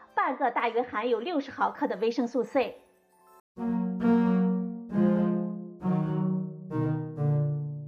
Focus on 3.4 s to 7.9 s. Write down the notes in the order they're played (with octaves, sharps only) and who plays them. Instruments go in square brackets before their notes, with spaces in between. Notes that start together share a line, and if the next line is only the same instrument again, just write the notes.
[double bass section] F#3 A#3
F#3 A#3
F3 G#3
D#3 F#3
B2 D#3
A#2 D3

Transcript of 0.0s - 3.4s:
半个大约含有六十毫克的维生素 C；